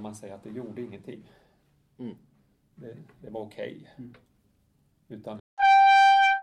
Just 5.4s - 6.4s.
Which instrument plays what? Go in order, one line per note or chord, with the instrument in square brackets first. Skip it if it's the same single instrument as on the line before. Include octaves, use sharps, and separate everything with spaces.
[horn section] G5